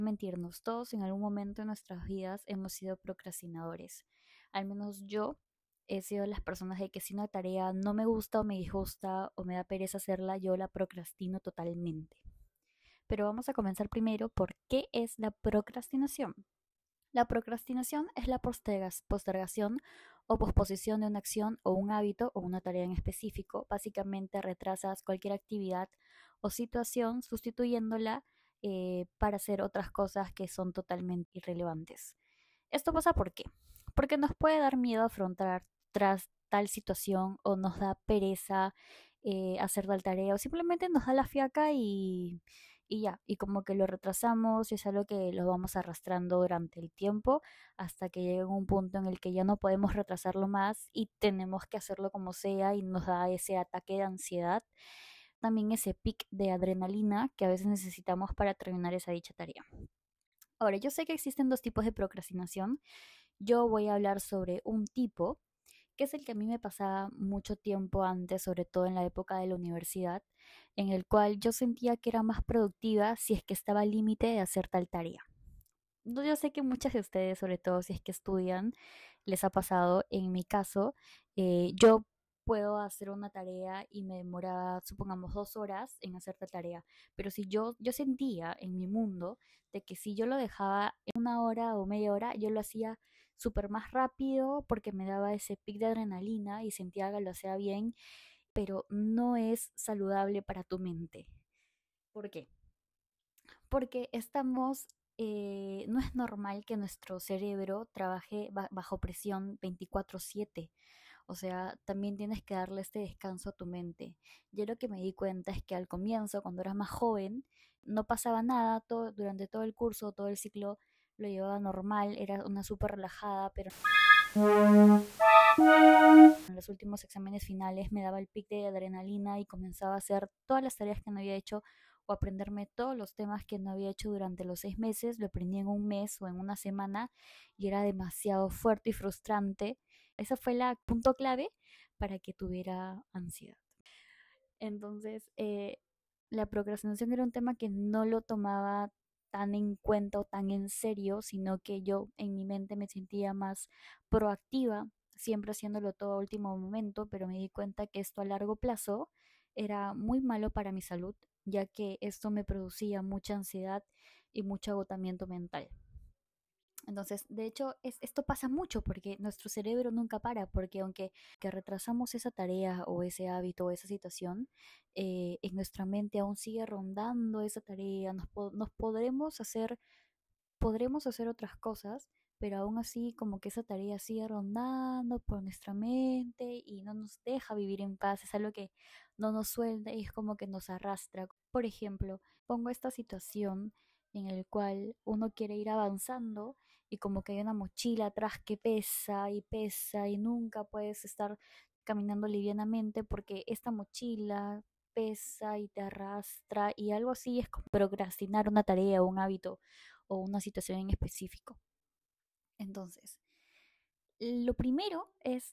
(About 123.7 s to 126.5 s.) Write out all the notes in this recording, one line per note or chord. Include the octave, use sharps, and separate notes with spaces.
D#6 G#6 A6 C7
G#3
E5 A5 D6 D#6
D#4 F#5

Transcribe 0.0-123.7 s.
mentirnos? Todos en algún momento de nuestras vidas hemos sido procrastinadores. Al menos yo he sido las personas de que si una tarea no me gusta o me disgusta o me da pereza hacerla, yo la procrastino totalmente. Pero vamos a comenzar primero por qué es la procrastinación. La procrastinación es la postergación o posposición de una acción o un hábito o una tarea en específico. Básicamente retrasas cualquier actividad o situación sustituyéndola eh, para hacer otras cosas que son totalmente irrelevantes. Esto pasa por qué? Porque nos puede dar miedo afrontar tras tal situación o nos da pereza eh, hacer tal tarea o simplemente nos da la fiaca y, y ya, y como que lo retrasamos y es algo que lo vamos arrastrando durante el tiempo hasta que llega un punto en el que ya no podemos retrasarlo más y tenemos que hacerlo como sea y nos da ese ataque de ansiedad, también ese pic de adrenalina que a veces necesitamos para terminar esa dicha tarea. Ahora, yo sé que existen dos tipos de procrastinación. Yo voy a hablar sobre un tipo que es el que a mí me pasaba mucho tiempo antes, sobre todo en la época de la universidad, en el cual yo sentía que era más productiva si es que estaba al límite de hacer tal tarea. Yo sé que muchas de ustedes, sobre todo si es que estudian, les ha pasado. En mi caso, eh, yo puedo hacer una tarea y me demora, supongamos, dos horas en hacer la tarea. Pero si yo, yo sentía en mi mundo de que si yo lo dejaba en una hora o media hora, yo lo hacía súper más rápido porque me daba ese pic de adrenalina y sentía que lo hacía bien, pero no es saludable para tu mente. ¿Por qué? Porque estamos eh, no es normal que nuestro cerebro trabaje bajo presión 24/7. O sea, también tienes que darle este descanso a tu mente. Yo lo que me di cuenta es que al comienzo, cuando eras más joven, no pasaba nada todo, durante todo el curso, todo el ciclo lo llevaba normal, era una súper relajada, pero